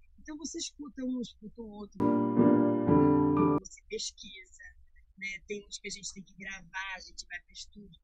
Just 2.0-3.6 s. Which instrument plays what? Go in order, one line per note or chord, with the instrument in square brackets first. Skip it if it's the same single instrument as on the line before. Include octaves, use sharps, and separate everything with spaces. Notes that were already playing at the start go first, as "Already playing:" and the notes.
Already playing: [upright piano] A#2 G3 A#3 D4
A#2 G3 A#3 D4
F2 D3 G3 D4
D3 G3 D4 D6